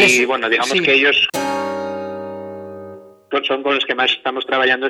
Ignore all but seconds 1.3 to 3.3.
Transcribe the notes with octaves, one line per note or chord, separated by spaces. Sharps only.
G2 C#4 D#4 A#4